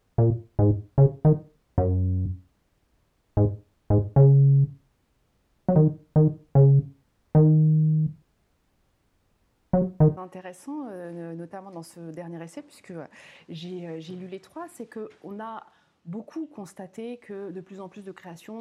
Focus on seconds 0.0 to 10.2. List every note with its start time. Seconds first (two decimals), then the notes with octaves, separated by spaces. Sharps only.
0.18 A#2
0.59 G#2
0.98 C#3
1.25 D#3
1.78 F#2
3.37 G#2
3.90 G#2
4.16 C#3
5.69 F#3
5.76 D#3
6.16 D#3
6.55 C#3
7.35 D#3
9.73 F#3
10.00 D#3